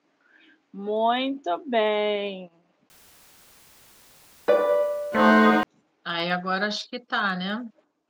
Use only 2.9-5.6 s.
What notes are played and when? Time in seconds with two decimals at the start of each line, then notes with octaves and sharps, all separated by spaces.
4.48 B4 D5
5.15 A3 D#4 C5 F#5